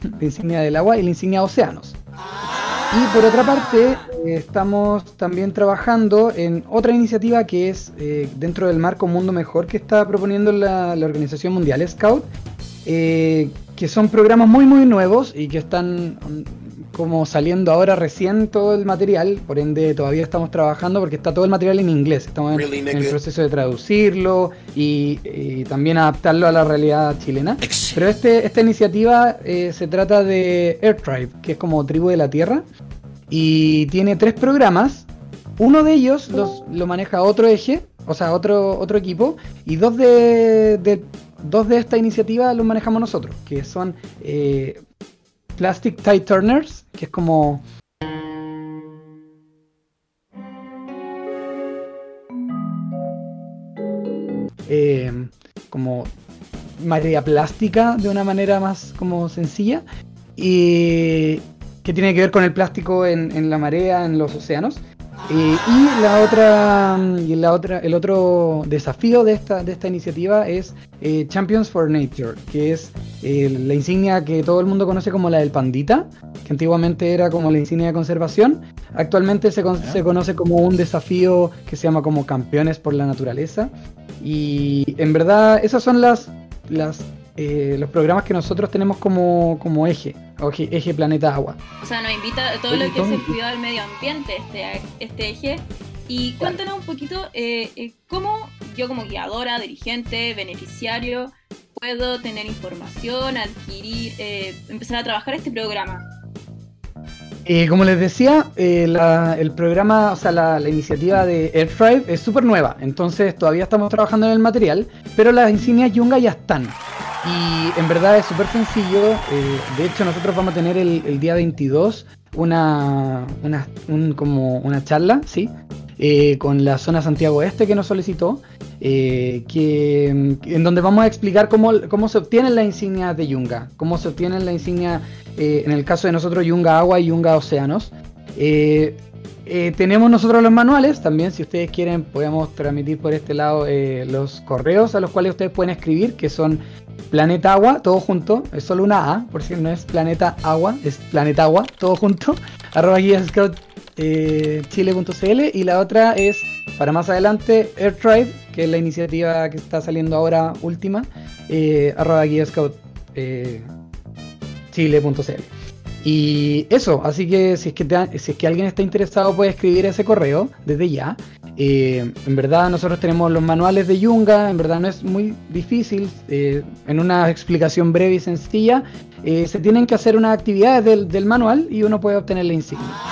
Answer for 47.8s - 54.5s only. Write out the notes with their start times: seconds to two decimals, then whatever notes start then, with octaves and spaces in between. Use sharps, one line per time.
48.02 D#3
50.33 G3 C4
50.88 C#4 F#4 G#5
51.26 G#4 C#5
52.30 B3
52.49 E3 G#3 D#6
52.92 C#5 F5
53.77 G#3 E4 G4 G#4 A#4 C#5
54.05 C#4 D#4 G4 A#4 B4
54.29 D2 B2 E3 G#3 C#4